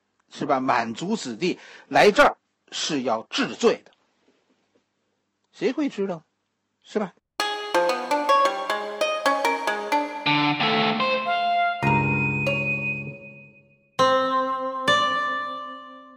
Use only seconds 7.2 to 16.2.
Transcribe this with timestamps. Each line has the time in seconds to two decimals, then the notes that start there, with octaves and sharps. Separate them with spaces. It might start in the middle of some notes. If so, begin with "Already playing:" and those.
7.40 G#4
7.74 F3
7.89 B3
8.11 D4
8.29 C#5
8.45 G3
8.70 G#3
9.01 D#5
9.26 C#4
9.45 A#4
9.67 G#3
9.92 D4
10.26 D3
10.60 D#2 A3
11.00 C5
11.26 F5
11.83 C#2 G2 A#4 A#5 D#7
12.47 C#5
13.99 C4
14.88 D5